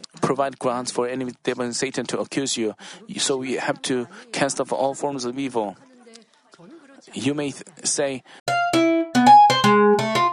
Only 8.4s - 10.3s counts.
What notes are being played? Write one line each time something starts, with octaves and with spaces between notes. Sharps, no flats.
F5
E4
B3
G#5
C5
G#3
A3
F4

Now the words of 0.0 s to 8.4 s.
provide grounds for enemy devil and Satan to accuse you, so you have to cast off all forms of evil. You may th- say,